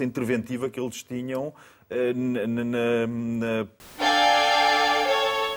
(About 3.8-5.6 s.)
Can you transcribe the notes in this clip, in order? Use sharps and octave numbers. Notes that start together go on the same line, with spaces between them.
D4 A4 D5 F5 G5 G#5
A4 C#5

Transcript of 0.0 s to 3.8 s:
interventiva que eles tinham na, na, na